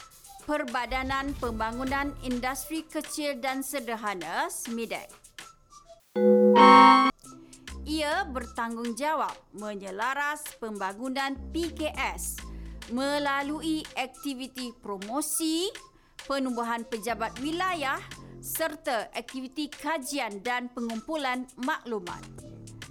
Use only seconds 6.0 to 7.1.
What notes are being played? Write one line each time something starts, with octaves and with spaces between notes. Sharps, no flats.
G#3 F#4 B4
C4 A#5 C#6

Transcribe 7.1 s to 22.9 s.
Ia bertanggungjawab menyelaras pembangunan PKS melalui aktiviti promosi, penumbuhan pejabat wilayah serta aktiviti kajian dan pengumpulan maklumat.